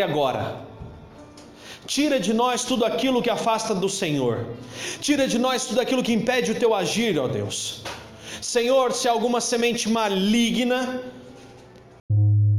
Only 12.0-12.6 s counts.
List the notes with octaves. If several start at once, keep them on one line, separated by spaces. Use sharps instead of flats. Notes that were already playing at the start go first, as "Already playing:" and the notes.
G#2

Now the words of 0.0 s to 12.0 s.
agora. Tira de nós tudo aquilo que afasta do Senhor. Tira de nós tudo aquilo que impede o teu agir, ó Deus. Senhor, se alguma semente maligna